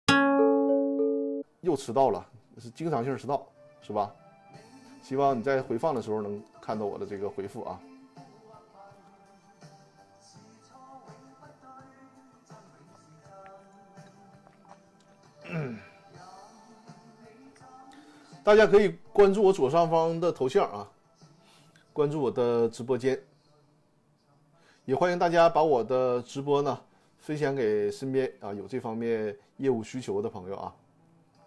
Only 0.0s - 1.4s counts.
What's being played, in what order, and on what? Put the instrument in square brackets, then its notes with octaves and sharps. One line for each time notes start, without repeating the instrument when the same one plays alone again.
[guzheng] C#4 [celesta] G#5
[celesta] A4
C#5
A4